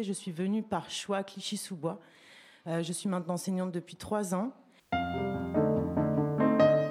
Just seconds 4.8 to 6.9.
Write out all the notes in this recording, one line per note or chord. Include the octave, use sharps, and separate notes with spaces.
F2 F5
C3 G3
F2
D3 A3 D#4
F2
D3 A3 D#4
D3
A3 C4 D#4
D3 D#5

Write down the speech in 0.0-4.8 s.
Je suis venue par choix à Clichy-sous-Bois. Euh, je suis maintenant enseignante depuis trois ans.